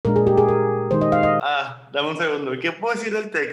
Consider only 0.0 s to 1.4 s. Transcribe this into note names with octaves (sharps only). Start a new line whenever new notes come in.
A#2 G#3 D4 A#4
G#4
G4
G#4
A#4
D#3 G#3 D#4 C5
D#5
F5
D#5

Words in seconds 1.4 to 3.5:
Ah, dame un segundo. ¿Qué puedo decir del tech?